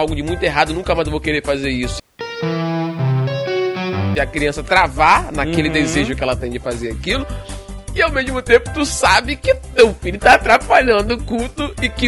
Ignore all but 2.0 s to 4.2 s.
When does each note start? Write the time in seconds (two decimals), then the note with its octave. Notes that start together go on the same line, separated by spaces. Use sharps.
2.21 A#4
2.43 E3
2.99 C3
3.27 C#5
3.47 F#4
3.76 F#3
3.93 G2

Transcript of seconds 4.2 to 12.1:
E a criança travar naquele Uhum. desejo que ela tem de fazer aquilo. E ao mesmo tempo tu sabe que teu filho tá atrapalhando o culto e que